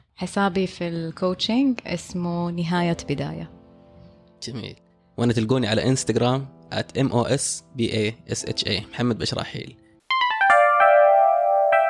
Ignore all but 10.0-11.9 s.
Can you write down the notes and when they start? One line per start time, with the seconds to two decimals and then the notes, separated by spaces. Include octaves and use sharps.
10.10 C6
10.21 B5
10.31 A5
10.41 G5
10.50 D5 F5
10.80 E5 G5
11.72 E5 G5